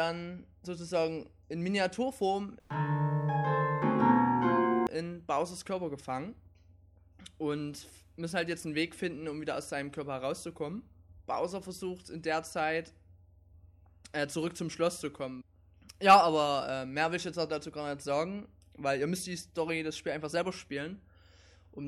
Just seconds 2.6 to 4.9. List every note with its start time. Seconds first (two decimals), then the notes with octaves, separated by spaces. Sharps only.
2.70 D3 D#3
3.29 G#5
3.44 A4 C5
3.82 A3 C4 C#4 D#4 F#4
3.99 E2 B2 A#5
4.41 A#3 F4 C5 F#5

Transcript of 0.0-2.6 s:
dann sozusagen in Miniaturform